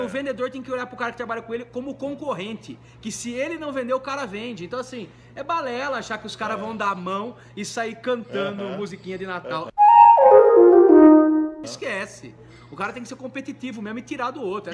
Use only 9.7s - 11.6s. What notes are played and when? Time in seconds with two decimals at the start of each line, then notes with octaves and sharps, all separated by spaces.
9.78 G#5
9.88 A#5
10.05 G#5
10.18 C#5
10.22 C5
10.31 G#4
10.39 A#4
10.56 F4
10.73 G4
10.82 F4
10.89 D#4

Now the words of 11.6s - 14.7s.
Esquece. O cara tem que ser competitivo mesmo e tirar do outro.